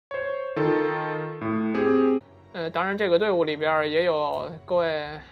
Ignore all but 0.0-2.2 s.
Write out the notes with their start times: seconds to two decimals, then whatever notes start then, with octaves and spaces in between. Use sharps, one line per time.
0.11 C5 C#5
0.56 D#3 F4 A4
1.41 A2
1.74 C4 G4 G#4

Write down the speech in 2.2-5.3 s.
呃，当然这个队伍里边也有各位